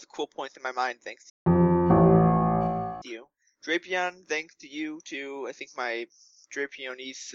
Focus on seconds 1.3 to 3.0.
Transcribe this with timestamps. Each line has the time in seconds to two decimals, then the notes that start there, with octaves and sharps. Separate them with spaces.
1.46 F2
1.90 A1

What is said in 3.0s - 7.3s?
to you. Drapion, thanks to you too. I think my Drapionese